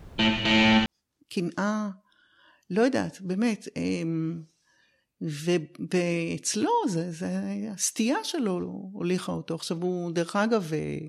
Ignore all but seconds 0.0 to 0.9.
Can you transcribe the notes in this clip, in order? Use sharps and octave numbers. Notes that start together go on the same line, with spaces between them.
A2
A2